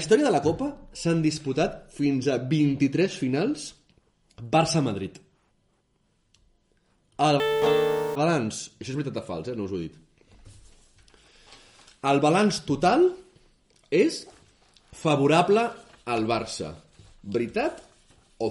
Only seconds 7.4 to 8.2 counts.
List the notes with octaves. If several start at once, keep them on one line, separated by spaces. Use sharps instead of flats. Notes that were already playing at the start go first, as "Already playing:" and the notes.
Already playing: D3 A4
D#3 A#3 D4 A4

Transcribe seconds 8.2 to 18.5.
balanç, això és veritat o fals, eh? no us ho he dit. El balanç total és favorable al Barça. Veritat o